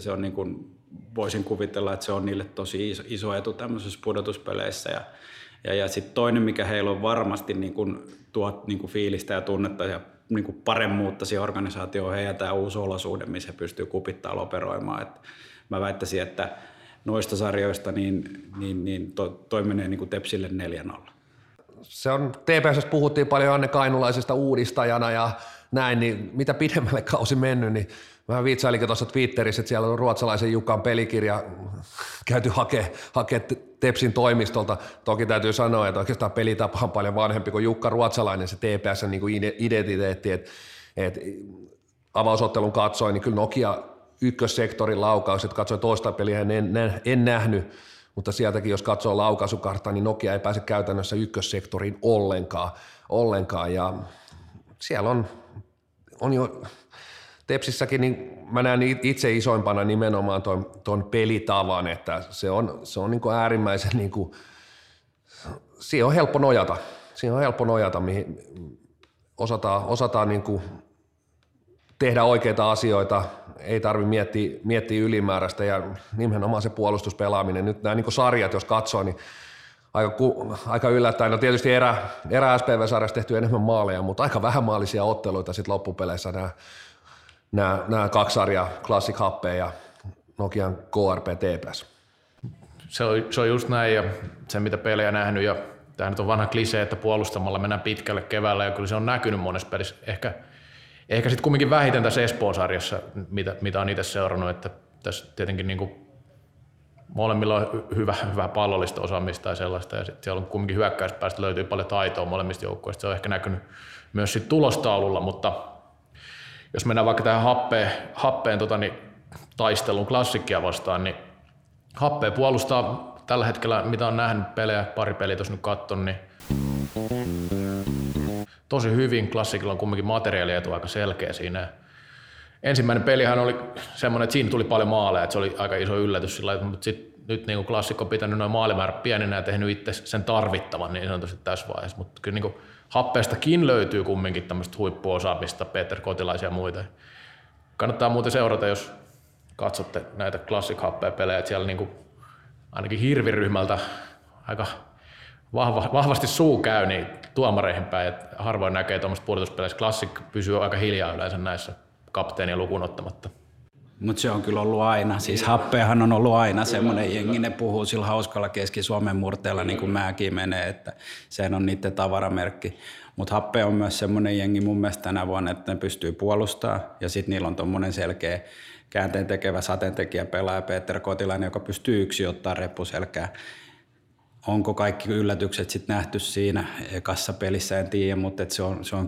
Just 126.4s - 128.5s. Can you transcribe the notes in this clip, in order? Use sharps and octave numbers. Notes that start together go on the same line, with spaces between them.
C#2
A2
B2
F2
G2
C#2
D2
G#2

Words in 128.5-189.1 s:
tosi hyvin. Klassikilla on kumminkin materiaalietu aika selkeä siinä. Ensimmäinen pelihän oli semmoinen, että siinä tuli paljon maaleja, että se oli aika iso yllätys sillä mutta sit, nyt niin kuin klassikko on pitänyt noin maalimäärät pienenä ja tehnyt itse sen tarvittavan niin sanotusti tässä vaiheessa, mutta kyllä niin kuin happeestakin löytyy kumminkin tämmöistä huippuosaamista, Peter Kotilaisia ja muita. Kannattaa muuten seurata, jos katsotte näitä Classic Happea-pelejä, että siellä niin kuin ainakin hirviryhmältä aika vahva, vahvasti suu käy niin tuomareihin päin, että harvoin näkee tuommoista pudotuspeleissä. Classic pysyy aika hiljaa yleensä näissä kapteenia lukuun ottamatta. Mutta se on kyllä ollut aina. Siis happeahan on ollut aina semmoinen jengi, ne puhuu sillä hauskalla Keski-Suomen murteella, niin kuin mäkin menee, että sehän on niiden tavaramerkki. Mutta happe on myös semmoinen jengi mun mielestä tänä vuonna, että ne pystyy puolustamaan ja sitten niillä on tuommoinen selkeä käänteen tekevä sateentekijä pelaaja Peter Kotilainen, joka pystyy yksi ottaa reppuselkää onko kaikki yllätykset sitten nähty siinä ekassa pelissä, en tiedä, mutta se, on, se on